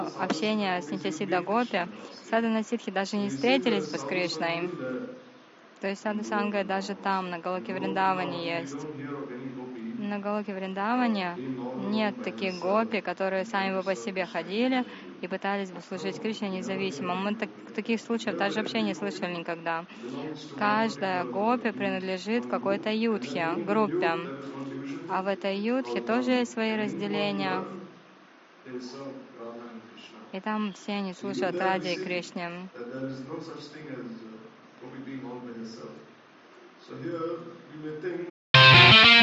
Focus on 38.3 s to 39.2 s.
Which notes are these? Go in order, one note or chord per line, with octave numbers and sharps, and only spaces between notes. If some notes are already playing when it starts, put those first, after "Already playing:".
C3 C5
B2 F4
A3
A#3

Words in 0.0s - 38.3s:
общения с Нитясида Гопи Садхана Сидхи даже не встретились бы с Кришной. То есть Саду Санга даже там, на Галоке Вриндаване есть. На Галоке Вриндаване нет таких гопи, которые сами бы по себе ходили и пытались бы служить Кришне независимо. Мы так, таких случаев даже вообще не слышали никогда. Каждая гопи принадлежит какой-то ютхе, группе. А в этой ютхе тоже есть свои разделения. И там все они слушают Ради и Кришне.